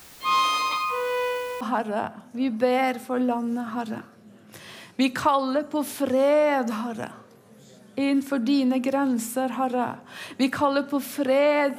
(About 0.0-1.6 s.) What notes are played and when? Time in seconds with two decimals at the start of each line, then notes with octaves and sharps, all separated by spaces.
0.24 C6 D#6
0.91 B4